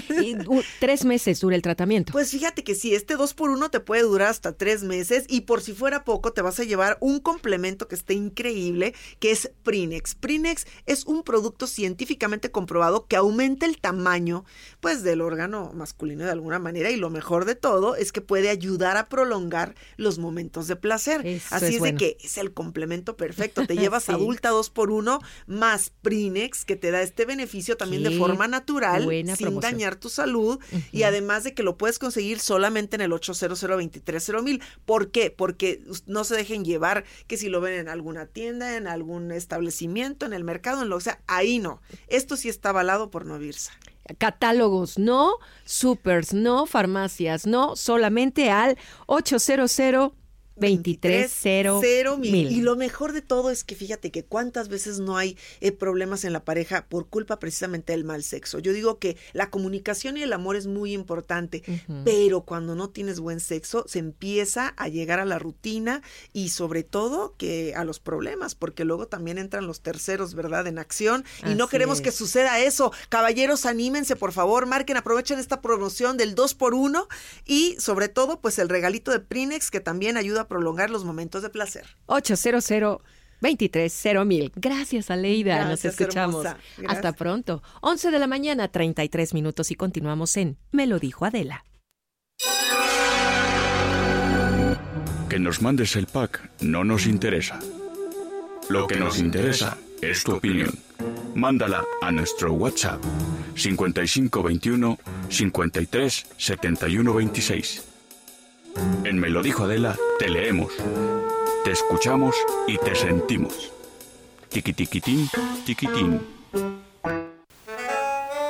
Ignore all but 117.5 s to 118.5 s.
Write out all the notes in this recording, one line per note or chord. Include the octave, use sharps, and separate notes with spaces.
A3
B3
A3 C#4
D4